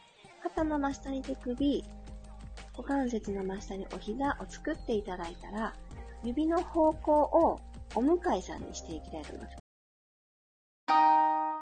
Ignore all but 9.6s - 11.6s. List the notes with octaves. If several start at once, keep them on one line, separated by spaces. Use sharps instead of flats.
D#4 D#5 G5 D#6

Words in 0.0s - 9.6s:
肩の真下に手首、股関節の真下にお膝を作っていただいたら、指の方向をお向かいさんにしていきたいと思います。